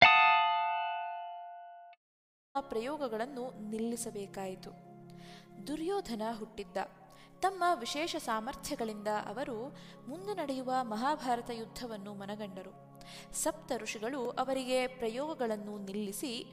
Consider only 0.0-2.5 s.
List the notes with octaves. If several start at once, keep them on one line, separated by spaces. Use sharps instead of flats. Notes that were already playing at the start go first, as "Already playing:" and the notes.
F5 F#5 A5 D#6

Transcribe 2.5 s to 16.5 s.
ಪ್ರಯೋಗಗಳನ್ನು ನಿಲ್ಲಿಸಬೇಕಾಯಿತು. ದುರ್ಯೋಧನ ಹುಟ್ಟಿದ್ದ. ತಮ್ಮ ವಿಶೇಷ ಸಾಮರ್ಥ್ಯಗಳಿಂದ ಅವರು ಮುಂದೆ ನಡೆಯುವ ಮಹಾಭಾರತ ಯುದ್ಧವನ್ನು ಮನಗಂಡರು. ಸಪ್ತ ಋಷಿಗಳು ಅವರಿಗೆ ಪ್ರಯೋಗಗಳನ್ನು ನಿಲ್ಲಿಸಿ